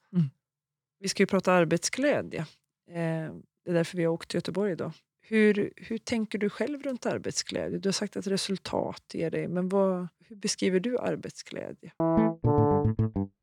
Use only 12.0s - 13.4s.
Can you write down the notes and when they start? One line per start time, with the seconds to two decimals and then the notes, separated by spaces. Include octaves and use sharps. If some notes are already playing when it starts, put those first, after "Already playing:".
Already playing: E3
12.17 A3
12.44 A#2 D3
12.58 A2
12.71 G2
12.84 A2
12.99 A2
13.16 G2